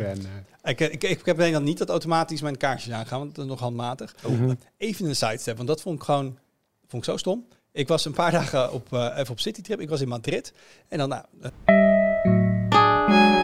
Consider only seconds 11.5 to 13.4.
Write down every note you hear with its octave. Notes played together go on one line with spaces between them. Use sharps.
G3 D#5 E5
A2 F#3
D4 G#4
F#3 G#3 G#5